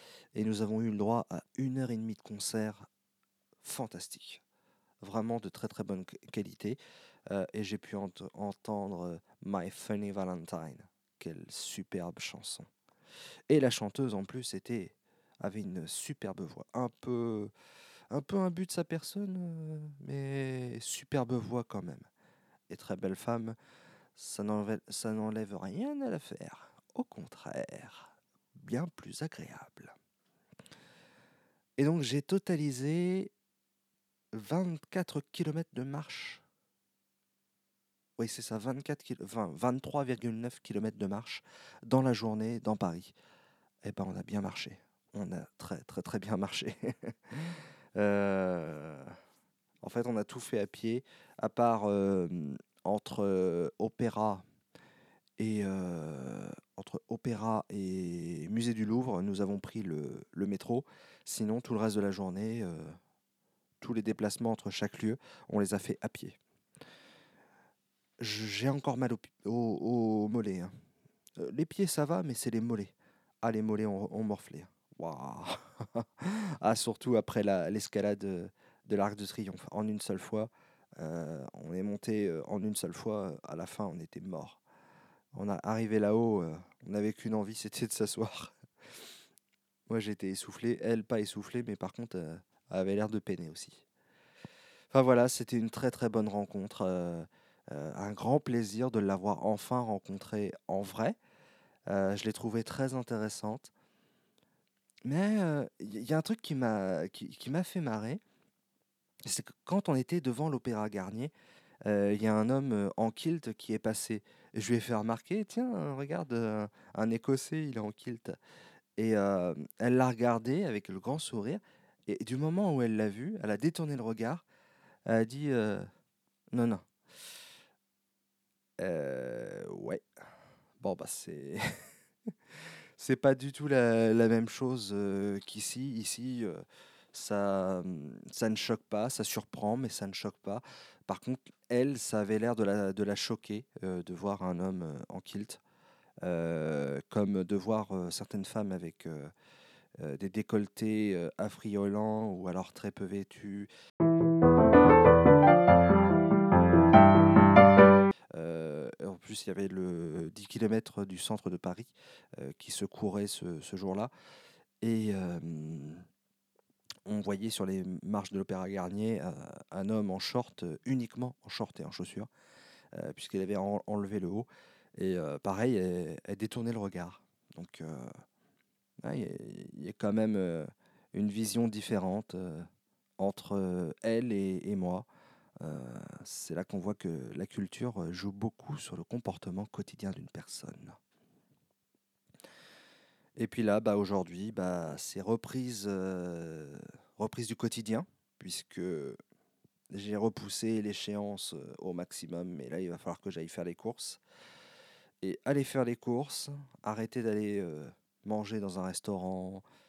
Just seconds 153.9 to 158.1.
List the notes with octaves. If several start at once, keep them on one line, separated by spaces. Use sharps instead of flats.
E3
E3
E2 B3
A3 C4
E2
B3 D4
E2 A4 C5
E2 B4 D5
D3 B4 D5
G5
F3 D5 F5
F2 D5 F5
G3
E3
G3
F2
E3
G2 E5 G5
E3
G2
G2 D5 F5
G3 B4 D5